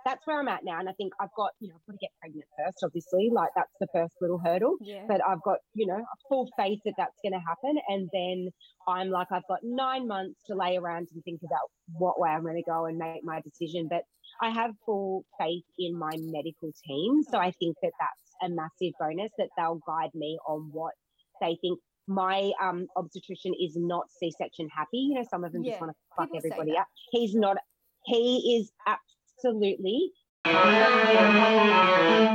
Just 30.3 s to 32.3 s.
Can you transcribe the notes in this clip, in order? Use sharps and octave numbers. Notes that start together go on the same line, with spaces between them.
E3
F#3
G#3
A3
B3
A3
A3
F#3
G#3
G#3
A3
G#3
F#3
F#3
E3
A3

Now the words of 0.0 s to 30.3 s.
That's where I'm at now. And I think I've got, you know, I've got to get pregnant first, obviously. Like that's the first little hurdle. yeah, But I've got, you know, full faith that that's going to happen. And then I'm like, I've got nine months to lay around and think about what way I'm going to go and make my decision. But I have full faith in my medical team. So I think that that's a massive bonus that they'll guide me on what they think. My um, obstetrician is not C-section happy. You know, some of them Yeah, just want to fuck everybody up. He's not. He is absolutely